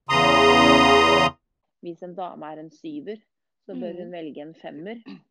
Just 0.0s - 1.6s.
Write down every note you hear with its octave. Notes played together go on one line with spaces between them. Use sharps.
E2 C#3 A#5 C6 D#6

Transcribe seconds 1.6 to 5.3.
Hvis en dame er en syver, så bør hun mm. velge en femmer.